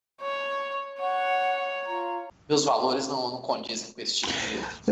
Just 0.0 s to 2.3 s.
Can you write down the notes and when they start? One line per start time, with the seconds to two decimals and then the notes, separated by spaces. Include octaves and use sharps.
0.21 C#5
1.00 C#5 F#5
1.86 F4 A#5